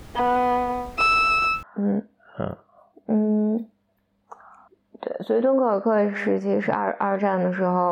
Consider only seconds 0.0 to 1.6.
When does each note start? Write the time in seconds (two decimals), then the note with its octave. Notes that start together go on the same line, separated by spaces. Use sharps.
0.16 B3
0.98 E6